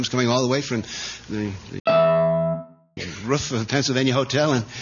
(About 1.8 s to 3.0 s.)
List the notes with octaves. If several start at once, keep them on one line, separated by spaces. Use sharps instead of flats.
E2 B2 E5